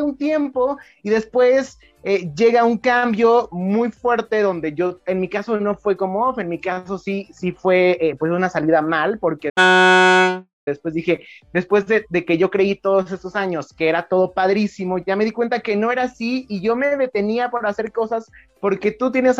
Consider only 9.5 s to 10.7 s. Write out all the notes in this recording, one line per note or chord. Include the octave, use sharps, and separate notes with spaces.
F#3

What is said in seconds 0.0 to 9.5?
un tiempo, y después eh, llega un cambio muy fuerte donde yo, en mi caso no fue como off, en mi caso sí, sí fue pues una salida mal, porque